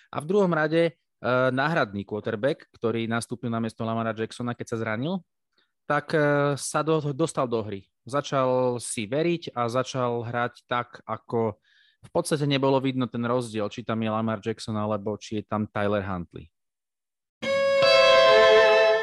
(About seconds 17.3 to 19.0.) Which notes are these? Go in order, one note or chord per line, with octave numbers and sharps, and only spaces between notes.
C#5
C5 E5
A4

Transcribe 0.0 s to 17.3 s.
A v druhom rade uh, náhradný quarterback, ktorý nastúpil na miesto Lamara Jacksona, keď sa zranil, tak uh, sa do, dostal do hry. Začal si veriť a začal hrať tak, ako v podstate nebolo vidno ten rozdiel, či tam je Lamar Jackson alebo či je tam Tyler Huntley.